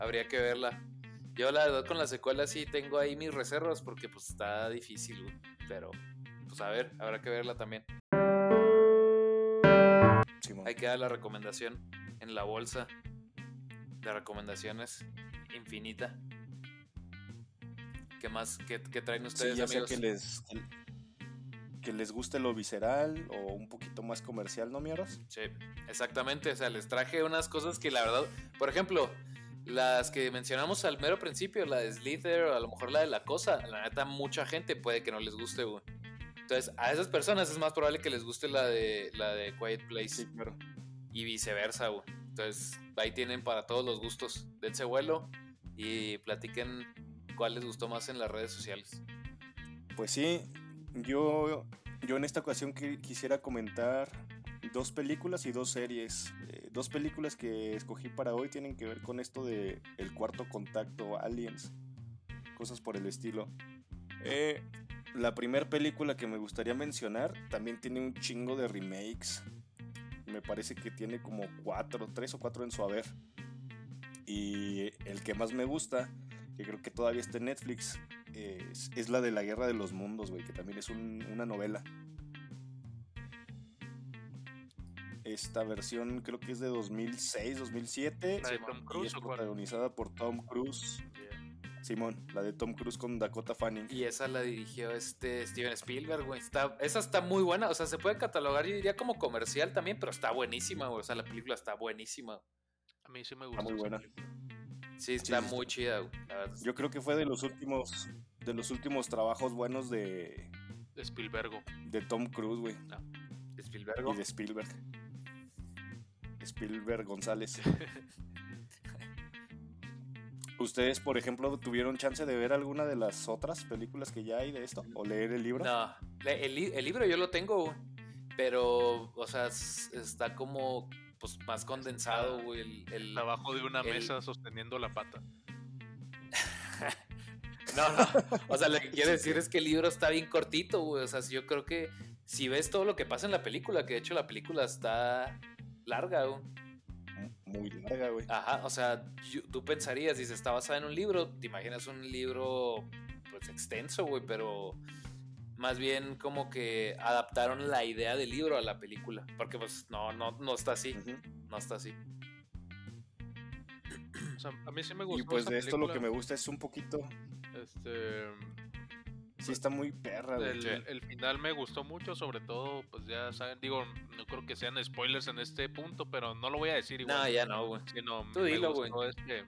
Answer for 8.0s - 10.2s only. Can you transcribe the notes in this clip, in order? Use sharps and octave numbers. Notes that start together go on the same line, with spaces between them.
G3
A3
G3
A2